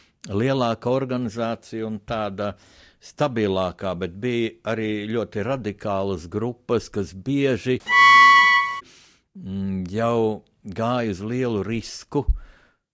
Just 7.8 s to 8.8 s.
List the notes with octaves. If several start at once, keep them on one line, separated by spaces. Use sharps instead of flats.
B5 C#6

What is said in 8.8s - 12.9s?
mm, jau gāja uz lielu risku.